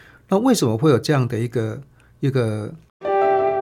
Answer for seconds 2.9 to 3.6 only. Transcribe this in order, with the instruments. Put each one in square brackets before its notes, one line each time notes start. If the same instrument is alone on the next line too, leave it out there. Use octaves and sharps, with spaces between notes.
[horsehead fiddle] G4 [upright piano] D5
[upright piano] E5
E5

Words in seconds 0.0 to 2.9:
那为什么会有这样的一个一个